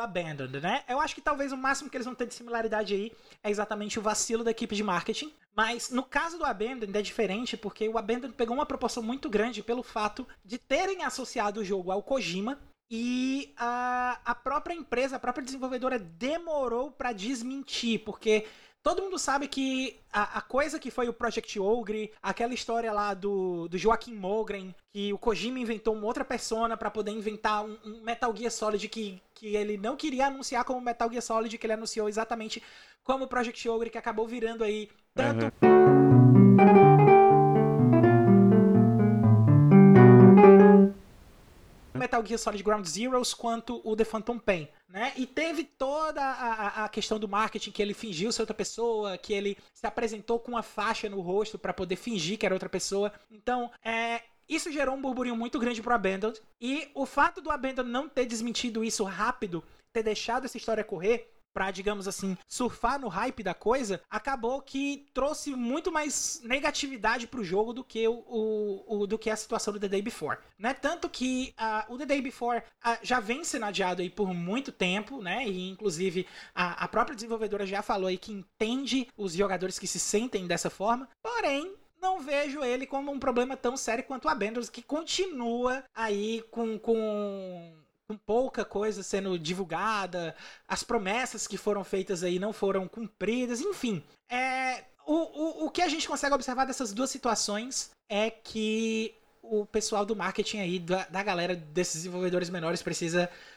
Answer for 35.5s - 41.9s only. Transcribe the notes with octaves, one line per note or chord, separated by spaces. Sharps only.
A3 F#4
C#3
B2
G3
G#3 G4
G#4
G4
D3
G#4
A3 G4
D3
A3
B2
E4
A#2 F4
G3
A3
A#2
G#3
A2
D3
G3
B2 F#4
G3
G#4
G3 G4
G#4